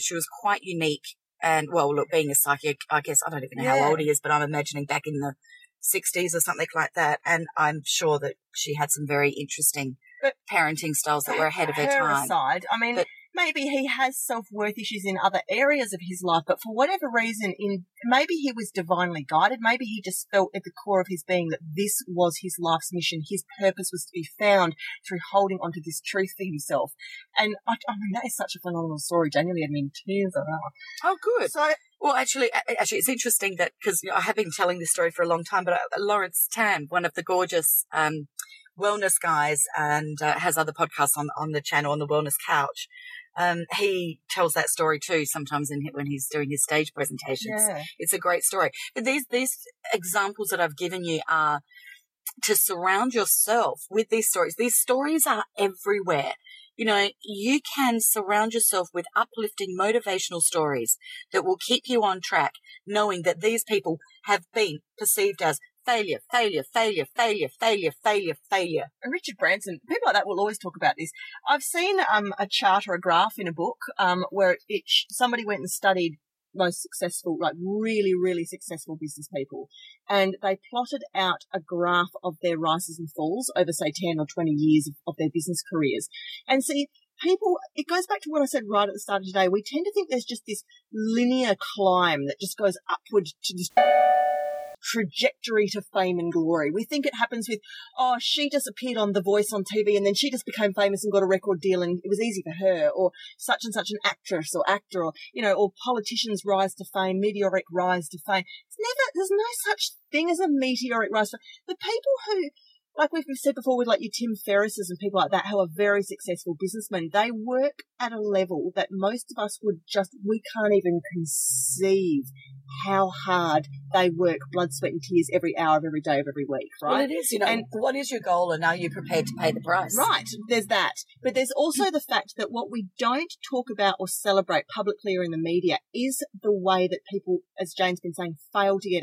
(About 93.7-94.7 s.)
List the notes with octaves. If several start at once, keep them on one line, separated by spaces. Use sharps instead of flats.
D5 D#5 F#5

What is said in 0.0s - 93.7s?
she was quite unique. And well, look, being a psychic, I guess I don't even know Yeah. how old he is, but I'm imagining back in the 60s or something like that. And I'm sure that she had some very interesting But- parenting styles that were ahead of her time. aside, I mean, But- maybe he has self worth issues in other areas of his life, but for whatever reason, in maybe he was divinely guided. Maybe he just felt at the core of his being that this was his life's mission. His purpose was to be found through holding onto this truth for himself. And I, I mean, that is such a phenomenal story. Genuinely, I mean, tears are out. Oh, good. So Well, actually, actually, it's interesting that because you know, I have been telling this story for a long time, but uh, Lawrence Tan, one of the gorgeous um, wellness guys, and uh, has other podcasts on on the channel on the Wellness Couch. Um, he tells that story too sometimes in, when he's doing his stage presentations. yeah, It's a great story. But these these examples that I've given you are to surround yourself with these stories. These stories are everywhere. You know, you can surround yourself with uplifting motivational stories that will keep you on track, knowing that these people have been perceived as failure, failure, failure, failure, failure, failure, failure. and Richard Branson, people like that will always talk about this. I've seen um, a chart or a graph in a book um, where it, somebody went and studied most successful, like really, really successful business people, and they plotted out a graph of their rises and falls over, say, ten or twenty years of, of their business careers, and see. People, it goes back to what I said right at the start of today. We tend to think there's just this linear climb that just goes upward to this